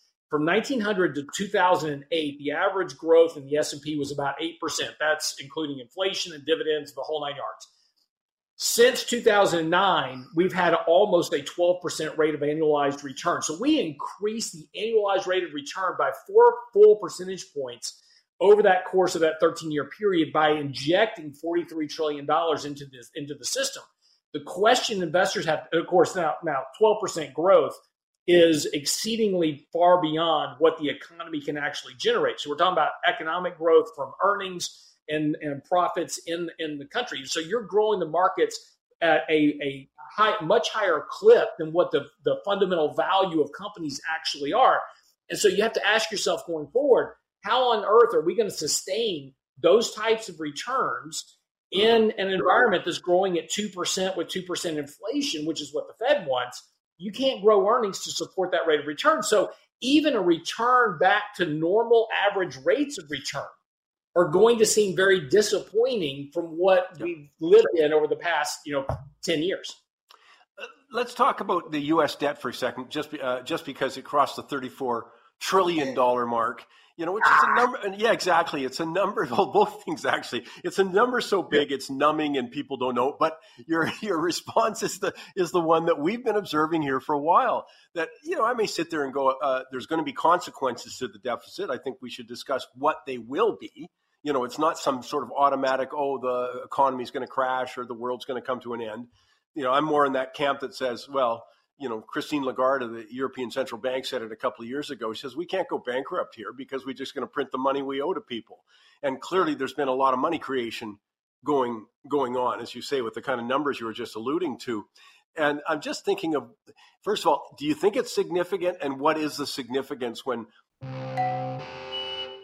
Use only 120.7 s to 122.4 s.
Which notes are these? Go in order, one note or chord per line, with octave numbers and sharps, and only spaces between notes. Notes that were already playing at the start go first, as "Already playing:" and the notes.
C2 C4
F#5
G4 A4 C5
F#7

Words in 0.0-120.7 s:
from 1900 to 2008, the average growth in the S&P was about 8%. That's including inflation and dividends, the whole nine yards. Since 2009, we've had almost a 12% rate of annualized return. So we increased the annualized rate of return by four full percentage points over that course of that 13 year period by injecting $43 trillion into this into the system. The question investors have, of course, now now 12% growth is exceedingly far beyond what the economy can actually generate. So we're talking about economic growth from earnings and, and profits in, in the country. So you're growing the markets at a, a high, much higher clip than what the, the fundamental value of companies actually are. And so you have to ask yourself going forward, how on earth are we going to sustain those types of returns in an environment that's growing at 2% with 2% inflation, which is what the Fed wants? You can't grow earnings to support that rate of return. So even a return back to normal average rates of return are going to seem very disappointing from what we've lived in over the past, you know, 10 years. Uh, let's talk about the U.S. debt for a second, just uh, just because it crossed the 34 trillion dollar mark. You know, it's ah. a number. Yeah, exactly. It's a number. Well, both things actually. It's a number so big it's numbing and people don't know. But your your response is the is the one that we've been observing here for a while. That you know, I may sit there and go, uh, "There's going to be consequences to the deficit." I think we should discuss what they will be. You know, it's not some sort of automatic, "Oh, the economy is going to crash or the world's going to come to an end." You know, I'm more in that camp that says, "Well." You know, Christine Lagarde of the European Central Bank said it a couple of years ago. She says, we can't go bankrupt here because we're just going to print the money we owe to people. And clearly there's been a lot of money creation going, going on, as you say, with the kind of numbers you were just alluding to. And I'm just thinking of, first of all, do you think it's significant? And what is the significance when,